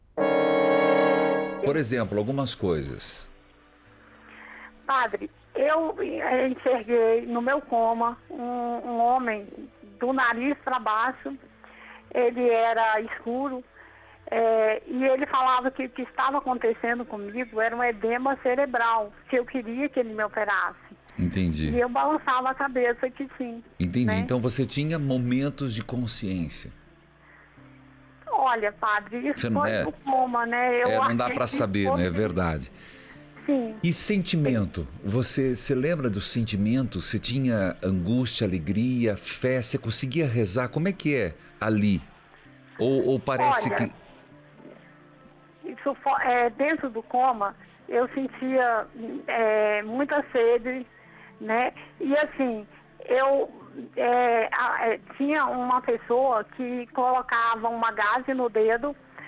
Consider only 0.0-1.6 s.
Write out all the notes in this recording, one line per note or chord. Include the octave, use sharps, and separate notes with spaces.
D3 D#3 G3 C#4 C#5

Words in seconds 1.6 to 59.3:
por exemplo, algumas coisas. Padre, eu eh, enxerguei no meu coma um, um homem do nariz para baixo, ele era escuro, eh, e ele falava que o que estava acontecendo comigo era um edema cerebral, que eu queria que ele me operasse. Entendi. E eu balançava a cabeça que sim. Entendi. né? Então você tinha momentos de consciência. Olha, padre, isso Você não foi é- coma, né? Eu é, não dá para saber, fosse- né? É verdade. Sim. E sentimento? Você se lembra dos sentimentos? Você tinha angústia, alegria, fé? Você conseguia rezar? Como é que é ali? Ou, ou parece Olha, que. Isso, é, dentro do coma, eu sentia é, muita sede, né? E assim, eu é, a- é, tinha uma pessoa que colocava uma gaze no dedo